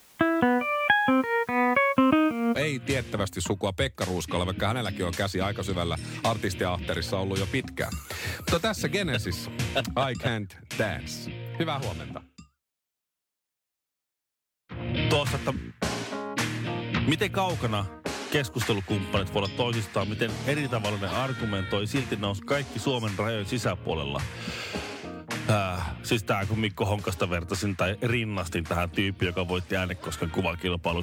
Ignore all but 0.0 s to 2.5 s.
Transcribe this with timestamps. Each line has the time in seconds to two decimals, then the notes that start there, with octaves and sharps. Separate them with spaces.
0.21 E4
0.42 B3
0.61 D5
0.90 G#5
1.08 C4
1.24 A#4
1.49 B3
1.76 C#5
1.98 C4
2.12 D#4
2.31 A#3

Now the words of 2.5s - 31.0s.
Ei tiettävästi sukua Pekka Ruuskalle, vaikka hänelläkin on käsi aika syvällä artistiahterissa ollut jo pitkään. Mutta tässä Genesis, I Can't Dance. Hyvää huomenta. tuossa, että miten kaukana keskustelukumppanit voi olla toisistaan, miten eri tavalla ne argumentoi, silti ne on kaikki Suomen rajojen sisäpuolella. Äh, siis tämä, kun Mikko Honkasta vertasin tai rinnastin tähän tyyppiin, joka voitti Äänekosken kuvakilpailu